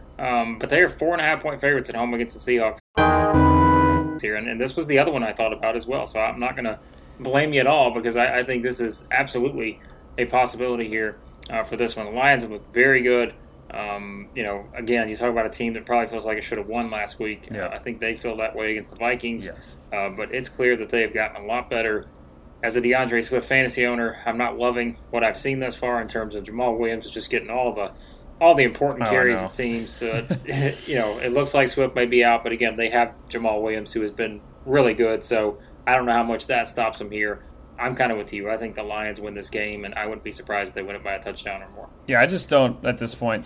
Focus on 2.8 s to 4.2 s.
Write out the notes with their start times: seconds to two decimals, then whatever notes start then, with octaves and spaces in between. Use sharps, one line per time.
2.97 E2 D#3 G#3 G5 G#5
3.34 E2 D3 C4 D#4 B4